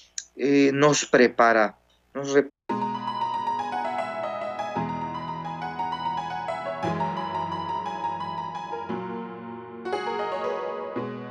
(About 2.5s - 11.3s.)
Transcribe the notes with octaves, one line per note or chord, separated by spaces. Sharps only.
B2 G#3 A#5
A#5
B5
B5
A#5
A#5
A#5
G#5
F#5
E5
E5
D#5
E5
G#5
E2 B2 G#3 A#5
A#5
A#5
B5
A#5
G#5
F#5
A#5
B5
A#5
G#5
F#5
E5
C#5
F#2 E3 G#3 G#5
A#5
B5
A#5
B5
A#5
G#5
A#5
B5
A#5
G#5
A#4
A#2 F#3
F#4
G#4
A#4
D#5
C#5
B4
B2 G#3